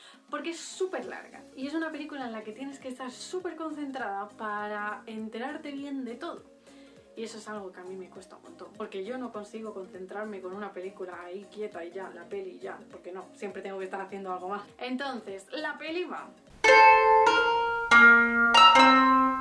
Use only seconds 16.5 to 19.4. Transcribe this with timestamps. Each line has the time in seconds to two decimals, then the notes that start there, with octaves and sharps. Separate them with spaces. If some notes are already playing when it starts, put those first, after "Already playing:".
16.64 A4 C5
17.27 A#4
17.91 A#3
18.54 A#5 E6
18.75 C4 E6